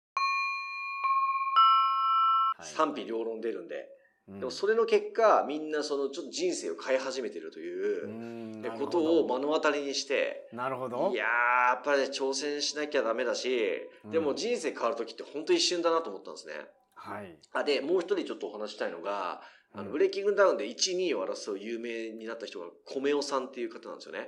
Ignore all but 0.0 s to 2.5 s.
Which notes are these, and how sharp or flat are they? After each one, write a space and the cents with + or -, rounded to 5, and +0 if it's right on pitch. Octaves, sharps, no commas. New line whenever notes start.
C#6 -20
C#6 -45
E6 +15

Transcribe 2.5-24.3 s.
はい。賛否両論出るんで。うんでもそれの結果、みんなそのちょっと人生を変え始めてるということを目の当たりにして、なるほど。いやー、やっぱり挑戦しなきゃダメだし、でも人生変わるときって本当一瞬だなと思ったんですね。はい。あ、で、もう一人ちょっとお話したいのが、あの、うんブレイキングダウンで1、2位を争う有名になった人が、米尾さんっていう方なんですよね。